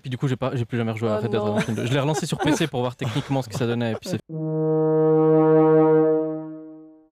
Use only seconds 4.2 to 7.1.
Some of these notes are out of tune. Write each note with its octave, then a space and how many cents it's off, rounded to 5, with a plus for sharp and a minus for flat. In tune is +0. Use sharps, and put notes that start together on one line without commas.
D#3 +15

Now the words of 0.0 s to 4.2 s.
puis du coup, j'ai pas, j'ai plus jamais rejoué à Oh Red Dead non. Redemption 2. Je l'ai relancé sur PC pour voir techniquement ce que ça donnait, et puis c'est